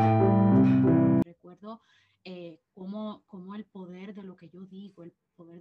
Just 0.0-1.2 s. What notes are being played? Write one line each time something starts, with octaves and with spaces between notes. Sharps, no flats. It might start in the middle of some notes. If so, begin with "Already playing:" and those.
Already playing: A2 G5
G3
C3
E3 G3